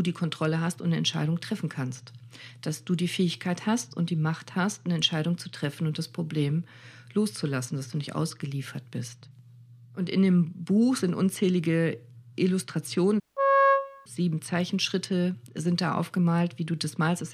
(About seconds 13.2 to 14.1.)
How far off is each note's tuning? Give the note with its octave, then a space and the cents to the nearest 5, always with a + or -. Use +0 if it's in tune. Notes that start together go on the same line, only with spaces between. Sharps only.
C#5 -20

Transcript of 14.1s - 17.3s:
sieben Zeichenschritte sind da aufgemalt, wie du das malst. Das